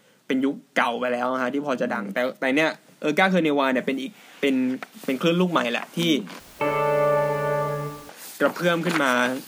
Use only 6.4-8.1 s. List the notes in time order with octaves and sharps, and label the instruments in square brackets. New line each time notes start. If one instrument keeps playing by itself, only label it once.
[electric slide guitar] D3 A4 [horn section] G#3 C#4 D4 [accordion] D5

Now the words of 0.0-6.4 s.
เป็นยุคเก่าไปแล้วนะฮะที่พอจะดัง แต่แต่เนี้ยเอกาเคอร์เนียวานเนี่ยเป็นอีกเป็นเป็นคลื่นลูกใหม่แหละที่